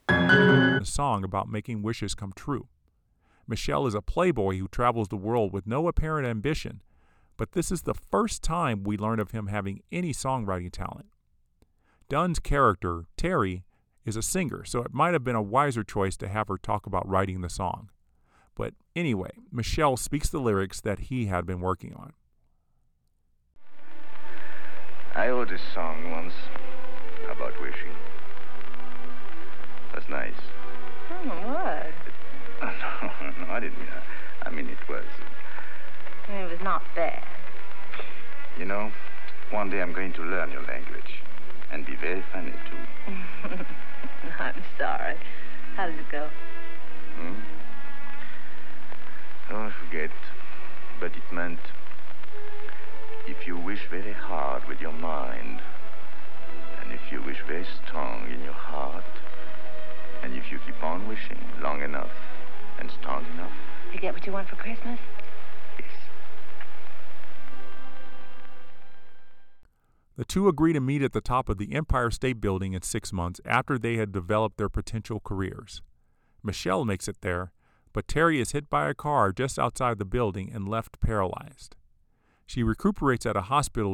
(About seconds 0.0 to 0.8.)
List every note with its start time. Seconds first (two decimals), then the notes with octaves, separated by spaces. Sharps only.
0.09 F2 G#6
0.29 F#3 F#6
0.32 C#3
0.49 C3 F#6